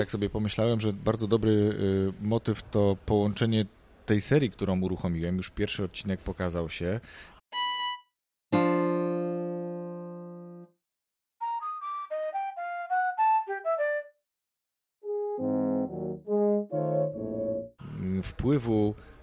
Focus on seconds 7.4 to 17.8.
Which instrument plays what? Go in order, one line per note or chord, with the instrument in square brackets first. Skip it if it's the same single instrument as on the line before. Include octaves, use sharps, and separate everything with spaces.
[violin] B5
[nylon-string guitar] F3 D4 F4
[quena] A#5
D#6
D6
D#5
G5
F5
F#5
A5
G4
E5
D5
[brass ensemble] G#4
G#2 E3 C4
D#2 A#2 F#3
G#3
D#3 A3 D#4 F4 C5 C#5
A#1 F2 A2 A3 C#5